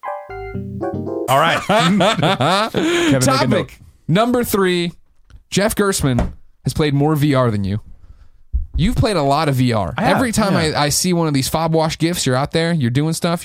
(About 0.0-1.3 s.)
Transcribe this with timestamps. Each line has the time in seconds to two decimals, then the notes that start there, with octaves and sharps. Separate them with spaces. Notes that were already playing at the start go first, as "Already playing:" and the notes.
0.03 D5 G5 G#5 B5 C6
0.29 G#1 G4 F#5 F6 C7
0.54 F#2 B2 G3
0.81 E4 F4 G4 C#5 F#5 G5
0.93 G2 C#3 A3 A#3 D#4 G4
1.06 E4 F4 G4 G#4 A#4 C5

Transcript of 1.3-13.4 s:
All right. Kevin, make a note. Topic number three. Jeff Gerstmann has played more VR than you. You've played a lot of VR. have, Every time yeah. I, I see one of these fob wash gifts, you're out there, you're doing stuff,